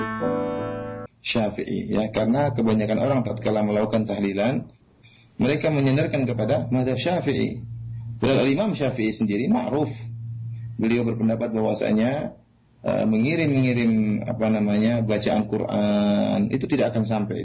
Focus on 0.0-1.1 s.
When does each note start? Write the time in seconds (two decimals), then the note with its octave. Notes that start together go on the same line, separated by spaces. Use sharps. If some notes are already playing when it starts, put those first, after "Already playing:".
Already playing: A2 A3
0.20 E3 B3 D4
0.58 A2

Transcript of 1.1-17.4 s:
syafi'i. Ya, karena kebanyakan orang tatkala melakukan tahlilan, mereka menyandarkan kepada madhab syafi'i. Padahal Imam Syafi'i sendiri ma'ruf. Beliau berpendapat bahwasanya uh, mengirim-mengirim apa namanya bacaan Quran itu tidak akan sampai.